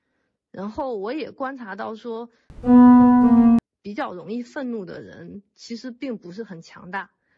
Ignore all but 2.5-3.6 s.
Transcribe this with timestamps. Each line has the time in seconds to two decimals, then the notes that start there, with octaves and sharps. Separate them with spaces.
2.65 B3
3.22 A#3